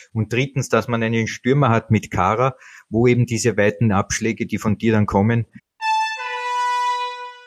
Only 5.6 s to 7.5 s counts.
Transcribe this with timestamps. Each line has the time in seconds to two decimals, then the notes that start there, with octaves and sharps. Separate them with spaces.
5.80 A5
6.19 B4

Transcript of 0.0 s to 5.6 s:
Und drittens, dass man einen Stürmer hat mit Kara, wo eben diese weiten Abschläge, die von dir dann kommen,